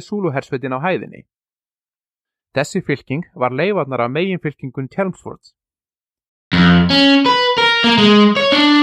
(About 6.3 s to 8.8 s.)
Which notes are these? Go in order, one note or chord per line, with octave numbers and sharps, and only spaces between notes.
F2
C#4
B4
A#4
A#3
G#3
C#5
D4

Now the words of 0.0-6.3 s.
súluhersveitin á hæðinni. Þessi fylking var leifarnar af meginfylkingun Chelmsfords.